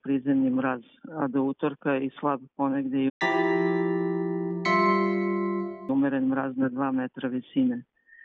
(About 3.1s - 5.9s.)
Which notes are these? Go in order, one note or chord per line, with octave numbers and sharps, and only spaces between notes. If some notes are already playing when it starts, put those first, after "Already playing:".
F3 E4 G4 A#5 A6 B6
G3 F4 E5 C6 B6 C#7